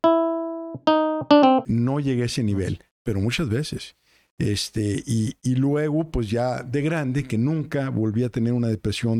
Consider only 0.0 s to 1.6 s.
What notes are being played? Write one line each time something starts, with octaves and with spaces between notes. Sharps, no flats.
E4
D#4
D4
C4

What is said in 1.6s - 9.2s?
No llegué a ese nivel, pero muchas veces. Este, y, y luego, pues ya de grande, que nunca volví a tener una depresión